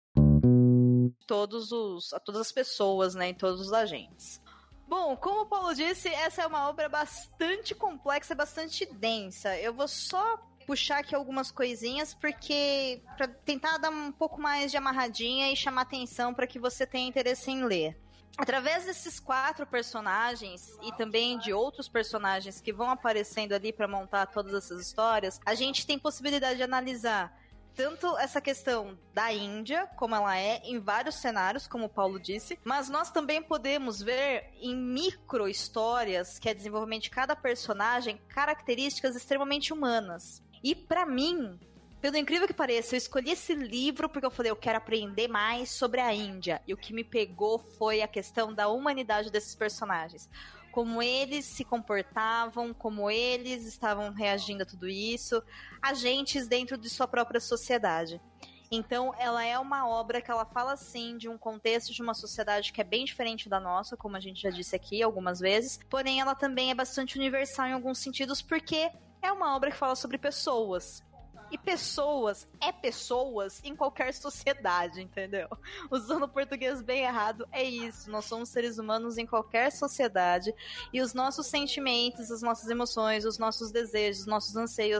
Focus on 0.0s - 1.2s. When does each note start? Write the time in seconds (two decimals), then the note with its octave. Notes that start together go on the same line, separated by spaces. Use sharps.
0.17 D2
0.43 B2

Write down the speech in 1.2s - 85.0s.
todos os, a todas as pessoas, né, e todos os agentes. Bom, como o Paulo disse, essa é uma obra bastante complexa, bastante densa. Eu vou só puxar aqui algumas coisinhas porque para tentar dar um pouco mais de amarradinha e chamar atenção para que você tenha interesse em ler. Através desses quatro personagens e também de outros personagens que vão aparecendo ali para montar todas essas histórias, a gente tem possibilidade de analisar tanto essa questão da Índia, como ela é, em vários cenários, como o Paulo disse, mas nós também podemos ver em micro histórias, que é desenvolvimento de cada personagem, características extremamente humanas. E para mim, pelo incrível que pareça, eu escolhi esse livro porque eu falei, eu quero aprender mais sobre a Índia. E o que me pegou foi a questão da humanidade desses personagens como eles se comportavam, como eles estavam reagindo a tudo isso, agentes dentro de sua própria sociedade. Então, ela é uma obra que ela fala sim de um contexto de uma sociedade que é bem diferente da nossa, como a gente já disse aqui algumas vezes, porém ela também é bastante universal em alguns sentidos porque é uma obra que fala sobre pessoas. E pessoas é pessoas em qualquer sociedade, entendeu? Usando o português bem errado, é isso. Nós somos seres humanos em qualquer sociedade e os nossos sentimentos, as nossas emoções, os nossos desejos, os nossos anseios,